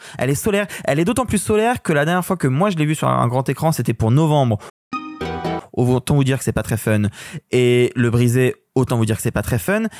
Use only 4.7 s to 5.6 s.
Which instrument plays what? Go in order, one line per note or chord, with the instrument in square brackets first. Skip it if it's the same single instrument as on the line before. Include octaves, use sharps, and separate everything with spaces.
[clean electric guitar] C4 D#4 [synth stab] D#6
[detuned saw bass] E2 [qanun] G4 B4 F#5 [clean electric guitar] A#4
[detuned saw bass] E3 [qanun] G3 E4 A4 [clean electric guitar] D#5 F#5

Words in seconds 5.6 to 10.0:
Autant vous dire que c'est pas très fun. Et le brisé, autant vous dire que c'est pas très fun.